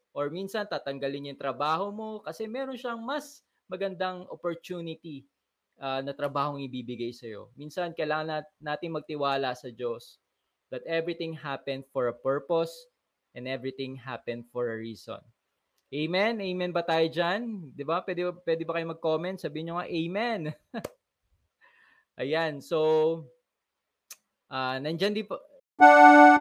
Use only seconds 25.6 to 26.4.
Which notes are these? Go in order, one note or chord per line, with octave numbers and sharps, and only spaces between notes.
D4 F#5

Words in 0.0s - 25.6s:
Or minsan tatanggalin yung trabaho mo kasi meron siyang mas magandang opportunity uh, na trabahong ibibigay sa'yo. Minsan kailangan natin magtiwala sa Diyos that everything happened for a purpose and everything happened for a reason. Amen? Amen ba tayo dyan? Di ba? Pwede, pwede ba kayo mag-comment? Sabihin nyo nga, Amen. Ayan. So, Uh, nandyan din po,